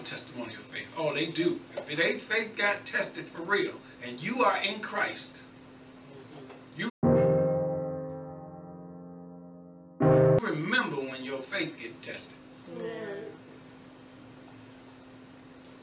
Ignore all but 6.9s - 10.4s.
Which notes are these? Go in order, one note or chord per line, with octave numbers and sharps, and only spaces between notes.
F2 D#3 C4 G4 A#4
C3 D#3 C4